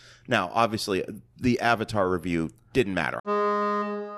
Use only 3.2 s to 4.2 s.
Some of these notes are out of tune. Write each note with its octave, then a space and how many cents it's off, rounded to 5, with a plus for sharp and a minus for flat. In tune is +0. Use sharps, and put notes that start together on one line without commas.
G#3 -10